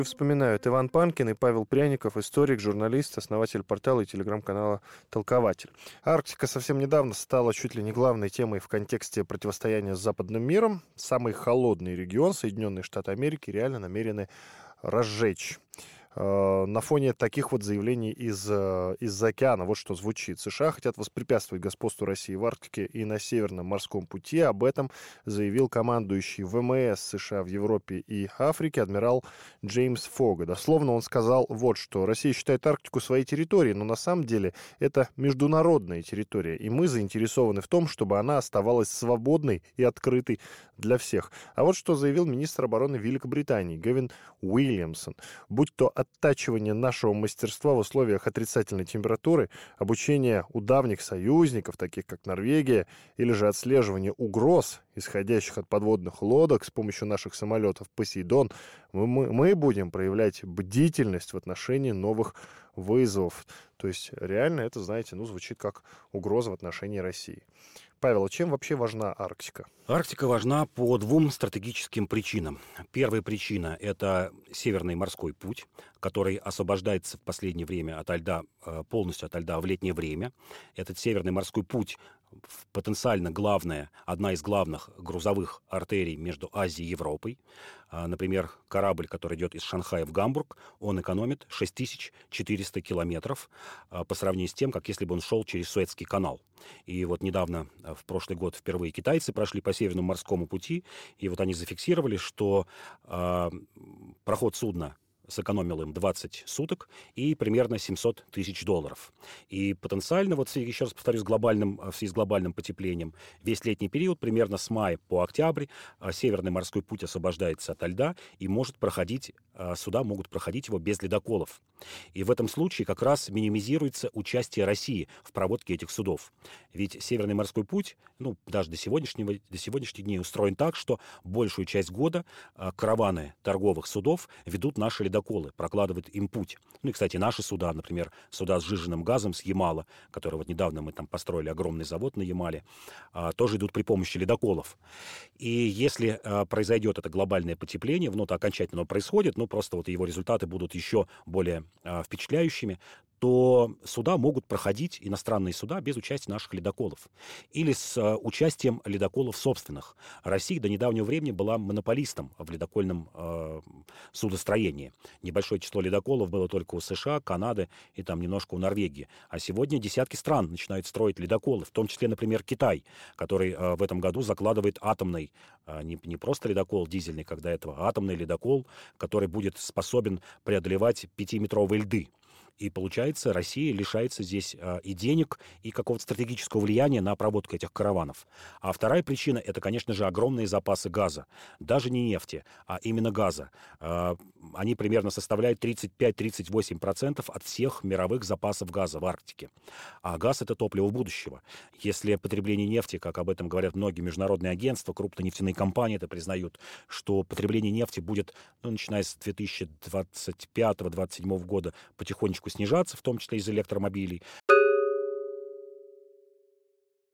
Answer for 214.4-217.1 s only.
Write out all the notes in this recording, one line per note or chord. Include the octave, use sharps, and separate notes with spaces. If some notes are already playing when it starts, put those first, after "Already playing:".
G4 G#4 C#5 D#6 F#6 D#7